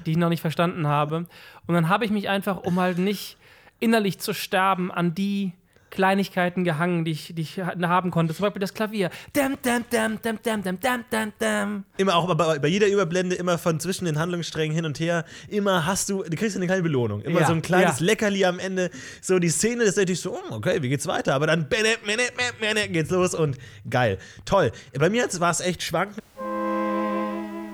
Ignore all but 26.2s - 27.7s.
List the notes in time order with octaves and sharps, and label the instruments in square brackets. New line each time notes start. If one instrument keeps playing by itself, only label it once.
[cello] G#3 E4 [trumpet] C5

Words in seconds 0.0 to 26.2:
die ich noch nicht verstanden habe. Und dann habe ich mich einfach, um halt nicht innerlich zu sterben, an die Kleinigkeiten gehangen, die ich, die ich haben konnte. Zum Beispiel das Klavier. Dam, dam, dam, dam, dam, dam, dam, dam, dam. Immer auch bei, bei jeder Überblende, immer von zwischen den Handlungssträngen hin und her, immer hast du, du kriegst eine kleine Belohnung. Immer Ja, so ein kleines ja. Leckerli am Ende. So die Szene ist natürlich so, hm, okay, wie geht's weiter? Aber dann geht's los und geil. Toll. Bei mir war es echt schwankend.